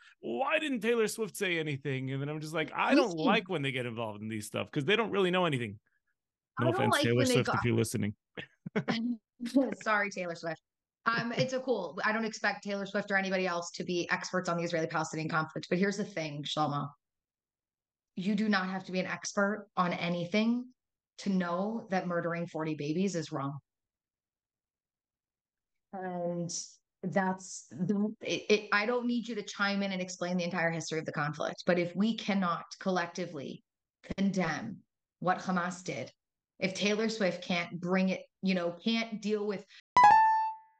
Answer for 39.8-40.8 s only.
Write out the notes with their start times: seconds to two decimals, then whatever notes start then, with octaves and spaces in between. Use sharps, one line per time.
39.97 B5
40.04 G#5
40.11 A5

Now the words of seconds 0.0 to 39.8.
why didn't Taylor Swift say anything? And then I'm just like, I don't like when they get involved in these stuff because they don't really know anything. No offense, like Taylor Swift, got... if you're listening. Sorry, Taylor Swift. Um, it's a cool. I don't expect Taylor Swift or anybody else to be experts on the Israeli-Palestinian conflict. But here's the thing, Shlomo. You do not have to be an expert on anything to know that murdering 40 babies is wrong. And that's the it, it, I don't need you to chime in and explain the entire history of the conflict. But if we cannot collectively condemn what Hamas did, if Taylor Swift can't bring it, you know, can't deal with